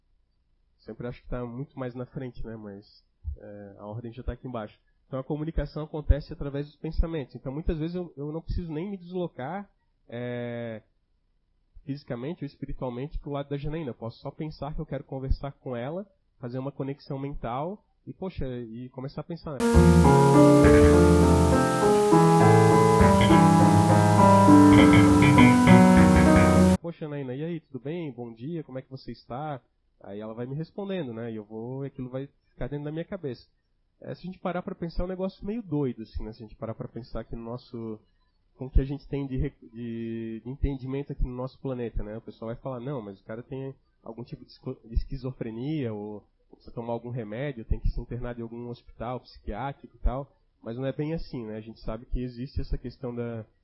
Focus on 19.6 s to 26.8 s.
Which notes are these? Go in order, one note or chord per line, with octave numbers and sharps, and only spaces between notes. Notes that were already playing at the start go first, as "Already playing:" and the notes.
Already playing: A#3
E2 F3
C#3
D4
E2 A3
F2
E2
F3
C3
C4
G#3
E3
A2
A2
F2 G3
G#2
G2 E3
G#2
G#2
G3
D3
G2
F2 G#2
A2
F2
C3
B2 B3
A#2 F#3
F2 D#3
E2
D#4
F2
F#3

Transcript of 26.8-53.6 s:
Poxa, Janaína, e aí, tudo bem? Bom dia, como é que você está? Aí ela vai me respondendo, né? E eu vou, aquilo vai ficar dentro da minha cabeça. É, se a gente parar para pensar, é um negócio meio doido, assim, né? Se a gente parar para pensar aqui no nosso com o que a gente tem de, de, de, entendimento aqui no nosso planeta, né? O pessoal vai falar, não, mas o cara tem algum tipo de esquizofrenia ou precisa tomar algum remédio, tem que ser internado em algum hospital psiquiátrico e tal. Mas não é bem assim, né? A gente sabe que existe essa questão da,